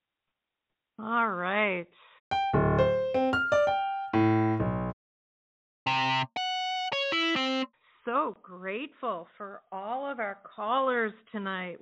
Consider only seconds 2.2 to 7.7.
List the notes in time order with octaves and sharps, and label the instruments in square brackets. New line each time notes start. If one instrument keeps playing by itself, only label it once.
[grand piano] G5
D1
C5
C4
F6
D5
G5
A2
B1
[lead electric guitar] C3
F#5
C#5
E4
C4